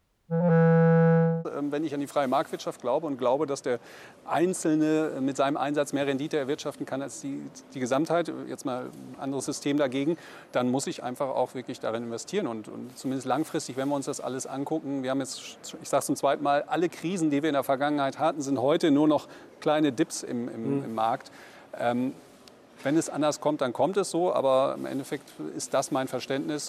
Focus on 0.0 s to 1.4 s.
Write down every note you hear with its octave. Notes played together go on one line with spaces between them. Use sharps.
E3
F3
E3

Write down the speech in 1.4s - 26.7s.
Ähm, wenn ich an die freie Marktwirtschaft glaube und glaube, dass der Einzelne mit seinem Einsatz mehr Rendite erwirtschaften kann als die, die Gesamtheit, jetzt mal ein anderes System dagegen, dann muss ich einfach auch wirklich darin investieren. Und, und zumindest langfristig, wenn wir uns das alles angucken, wir haben jetzt, ich sage es zum zweiten Mal, alle Krisen, die wir in der Vergangenheit hatten, sind heute nur noch kleine Dips im, im, mhm. im Markt. Ähm, wenn es anders kommt, dann kommt es so, aber im Endeffekt ist das mein Verständnis